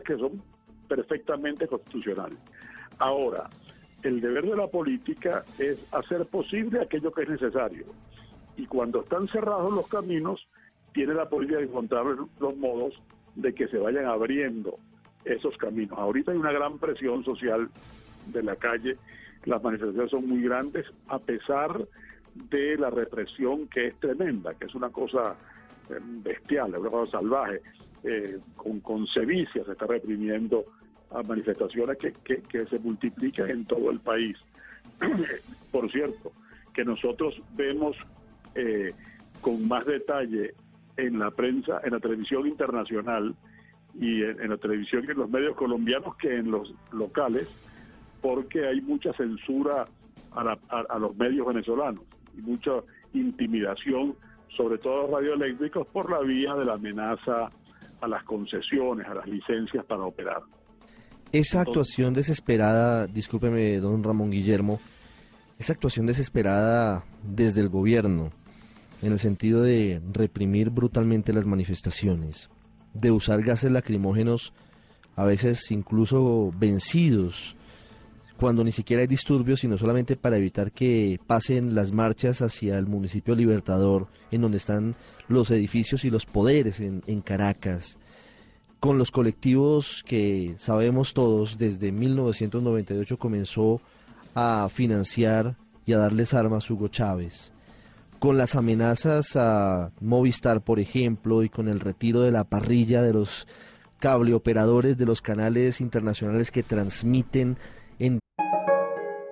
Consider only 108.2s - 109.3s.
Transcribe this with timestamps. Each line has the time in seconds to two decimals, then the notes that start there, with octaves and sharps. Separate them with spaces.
108.38 D#4 G#5
108.53 D#5
108.67 A#4 C#5
108.96 G#4